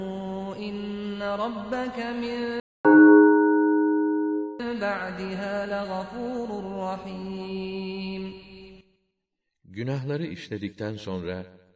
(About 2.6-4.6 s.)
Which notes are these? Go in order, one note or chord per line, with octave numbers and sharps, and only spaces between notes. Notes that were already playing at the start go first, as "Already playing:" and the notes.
D#4 G#4 C5 A#5 F#6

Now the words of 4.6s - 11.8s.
بعدها لغفور رحيم Günahları işledikten sonra